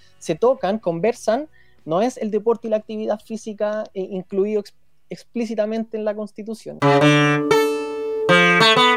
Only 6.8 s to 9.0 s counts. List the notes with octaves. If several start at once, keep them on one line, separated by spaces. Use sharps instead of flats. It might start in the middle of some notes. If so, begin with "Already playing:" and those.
C#3
D3
A4
F3
A3
B3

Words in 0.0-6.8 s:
se tocan, conversan, no es el deporte y la actividad física eh, incluido explícitamente en la constitución.